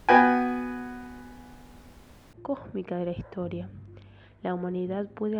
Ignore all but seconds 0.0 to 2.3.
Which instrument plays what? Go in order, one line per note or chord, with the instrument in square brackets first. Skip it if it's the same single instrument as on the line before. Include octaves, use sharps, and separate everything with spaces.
[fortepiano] B3 F#4 B4 G5 G#5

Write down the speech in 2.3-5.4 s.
cósmica de la historia. La humanidad puede